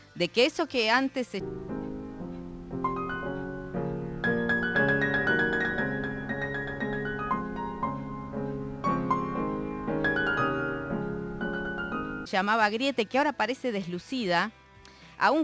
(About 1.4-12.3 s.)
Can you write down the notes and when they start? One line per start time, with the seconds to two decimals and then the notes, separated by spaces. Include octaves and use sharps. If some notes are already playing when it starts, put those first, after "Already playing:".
Already playing: C3 D#3 F#3
1.69 D#3 G#3 C4
2.20 F3 C4
2.71 C3 F3 C4
2.84 C6
2.96 D#6
3.09 F#6
3.22 C#3 F#3 C#4
3.74 C#3 F3 A#3
4.24 A#2 G#6
4.27 F3 A#3
4.49 G#6
4.63 F#6
4.75 C#3 G#3 C#4 G#6
4.89 G#6
5.02 A#6
5.14 G#6
5.27 D#3 F#3 A#3 F#6
5.39 G#6
5.53 G#6
5.60 A#6
5.65 G#6
5.78 C#3 G#3 C4 G#6
6.04 G#6
6.29 C#3 G#3 C#4 A#6
6.42 A#6
6.54 G#6
6.67 G#6
6.80 C#3 G#3 C4 A#6
6.93 G#6
7.05 F#6
7.19 D#6
7.31 F3 G#3 C4 C6
7.56 A#5
7.82 C#3 G#3 C4 C6
8.33 C#3 G#3 C4
8.84 C#3 F3 G#3 C4 C#6
9.11 C6
9.35 D#3 G#3 C4
9.87 D#3 G#3 C#4
10.04 G#6
10.16 F#6
10.27 F6
10.37 C3 D#3 A#3 C#4 D#6
10.89 C#3 F3 G#3
11.41 F3 G#3 C#4 F#6
11.53 F#6
11.65 F#6
11.78 F6
11.92 D#3 G#3 C4 D#6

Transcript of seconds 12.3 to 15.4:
llamaba griete, que ahora parece deslucida, aun